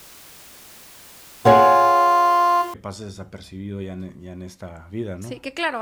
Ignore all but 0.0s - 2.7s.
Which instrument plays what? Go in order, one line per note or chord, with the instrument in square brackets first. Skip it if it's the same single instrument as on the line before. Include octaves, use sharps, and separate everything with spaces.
[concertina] F4 [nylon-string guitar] G#4 C#5 F#5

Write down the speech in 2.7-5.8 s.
pases desapercibido ya en, ya en esta vida, ¿no? Sí, que claro,